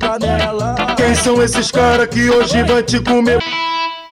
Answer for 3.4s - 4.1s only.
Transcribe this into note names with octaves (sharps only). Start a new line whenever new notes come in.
E4
B3
E4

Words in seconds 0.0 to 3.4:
canela. Quem são esses caras que hoje vai te comer